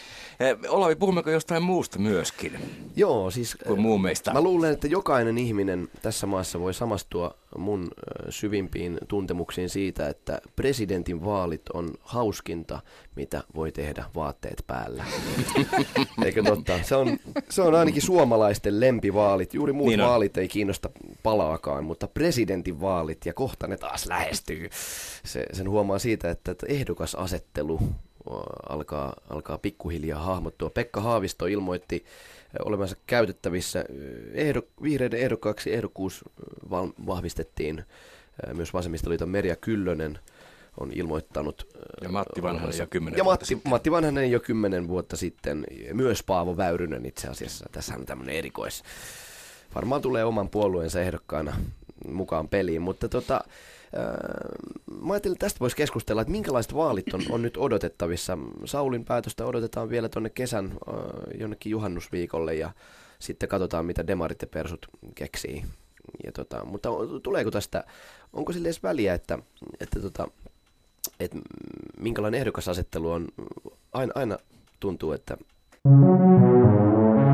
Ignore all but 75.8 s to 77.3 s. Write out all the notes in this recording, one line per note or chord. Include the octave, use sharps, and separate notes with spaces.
C#3
F#3
F#3
B2
G#2
A2
C#3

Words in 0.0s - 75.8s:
Eh, Olavi, puhummeko jostain muusta myöskin Joo, siis kuin muumeista? Mä luulen, että jokainen ihminen tässä maassa voi samastua mun syvimpiin tuntemuksiin siitä, että presidentin vaalit on hauskinta, mitä voi tehdä vaatteet päällä. Eikö totta? Se on, se on ainakin suomalaisten lempivaalit. Juuri muut Niin on. vaalit ei kiinnosta palaakaan, mutta presidentin vaalit ja kohta ne taas lähestyy. Se, sen huomaa siitä, että, ehdokasasettelu alkaa, alkaa pikkuhiljaa hahmottua. Pekka Haavisto ilmoitti olevansa käytettävissä. Ehdo, vihreiden ehdokkaaksi ehdokkuus val, vahvistettiin. Myös vasemmistoliiton Merja Kyllönen on ilmoittanut. Ja Matti Vanhanen jo kymmenen ja vuotta Matti, sitten. Matti Vanhanen jo kymmenen vuotta sitten. Myös Paavo Väyrynen itse asiassa. Tässä on tämmöinen erikois. Varmaan tulee oman puolueensa ehdokkaana mukaan peliin, mutta tota, mä ajattelin, että tästä voisi keskustella, että minkälaiset vaalit on, on nyt odotettavissa. Saulin päätöstä odotetaan vielä tuonne kesän öö, jonnekin juhannusviikolle ja sitten katsotaan, mitä demarit ja persut keksii. Ja tota, mutta tuleeko tästä, onko sille edes väliä, että, että, tota, että minkälainen ehdokasasettelu on, aina, aina tuntuu, että,